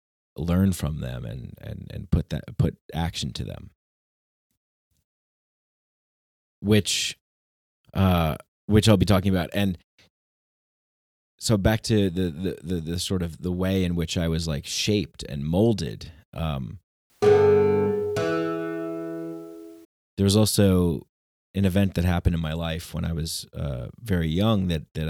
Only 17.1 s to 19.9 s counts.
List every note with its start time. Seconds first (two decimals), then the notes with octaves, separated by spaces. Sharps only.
17.22 G2 D3 B3 G#4
18.16 E3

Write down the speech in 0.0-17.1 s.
learn from them and and and put that put action to them. Which uh which I'll be talking about. And so back to the, the the the, sort of the way in which I was like shaped and molded um